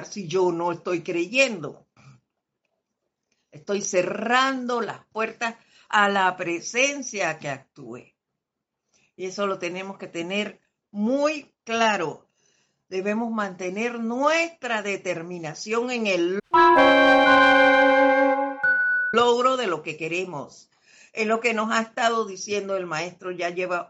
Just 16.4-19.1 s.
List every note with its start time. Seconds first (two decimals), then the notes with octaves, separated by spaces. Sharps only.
16.54 F4 B5 E6 G#6
16.76 C#4 C5 D#5 G5 C#6
17.26 C#4 C6 F#6
18.63 F#6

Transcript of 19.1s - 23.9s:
logro de lo que queremos. En lo que nos ha estado diciendo el maestro ya lleva